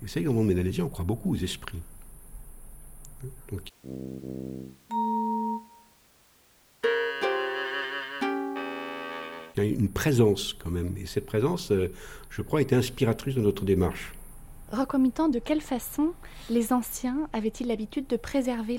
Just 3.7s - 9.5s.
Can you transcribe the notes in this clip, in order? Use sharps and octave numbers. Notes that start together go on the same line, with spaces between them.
C2
C2
A3 A#5
C#3 A#4
F4 G4 C5
C#4 G4
E2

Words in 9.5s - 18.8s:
il y a une présence quand même. Et cette présence, euh, je crois, était inspiratrice de notre démarche. Recomitant, de quelle façon les anciens avaient-ils l'habitude de préserver